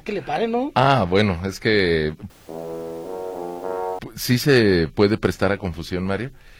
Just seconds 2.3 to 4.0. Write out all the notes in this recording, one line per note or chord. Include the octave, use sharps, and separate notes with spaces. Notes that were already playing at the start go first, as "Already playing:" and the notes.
E2
F#2
F2
F#2